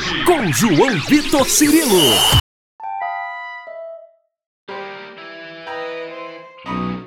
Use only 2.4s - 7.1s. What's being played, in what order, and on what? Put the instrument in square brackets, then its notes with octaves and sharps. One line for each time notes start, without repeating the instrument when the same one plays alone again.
[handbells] G5 A5
[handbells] F5 D#6 [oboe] B5
[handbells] D#5 E5
[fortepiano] G3 C5 [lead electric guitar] A#3 G4
[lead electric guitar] E3 E4
[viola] B4 D#5 [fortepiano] G5 A#5
[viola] C5
[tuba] B1 [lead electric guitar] A#2 F#3 [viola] C#4 [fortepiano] D#5 B5 D#6